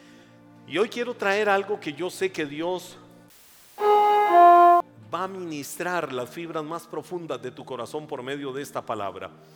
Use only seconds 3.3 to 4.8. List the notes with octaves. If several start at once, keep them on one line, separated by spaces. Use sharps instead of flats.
G#4
F4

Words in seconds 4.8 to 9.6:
va a ministrar las fibras más profundas de tu corazón por medio de esta palabra.